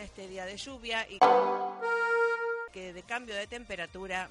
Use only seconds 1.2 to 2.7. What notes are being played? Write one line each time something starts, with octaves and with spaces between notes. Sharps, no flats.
G3 B3 F#5
A#4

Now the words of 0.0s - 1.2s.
este día de lluvia y